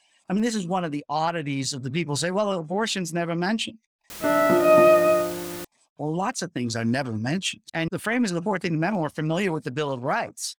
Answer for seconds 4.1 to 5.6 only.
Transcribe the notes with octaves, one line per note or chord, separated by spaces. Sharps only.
D4 E5
F3
D#5
F3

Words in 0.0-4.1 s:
I mean, this is one of the oddities of the people say, well, abortion's never mentioned.